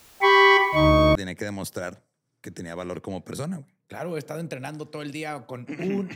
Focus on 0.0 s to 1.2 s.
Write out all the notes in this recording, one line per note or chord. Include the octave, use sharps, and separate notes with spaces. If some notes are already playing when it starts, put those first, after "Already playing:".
G4 B5 C#6
D2 D#4 C#6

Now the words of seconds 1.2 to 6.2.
tenía que demostrar que tenía valor como persona. güey. Claro, he estado entrenando todo el día con un